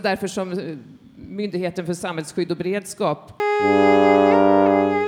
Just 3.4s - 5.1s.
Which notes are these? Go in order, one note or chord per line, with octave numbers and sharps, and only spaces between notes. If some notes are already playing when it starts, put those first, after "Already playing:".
Already playing: G#4
G2
A#4
G#4